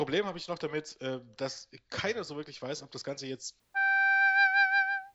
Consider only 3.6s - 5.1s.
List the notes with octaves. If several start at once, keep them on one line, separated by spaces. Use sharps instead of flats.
G5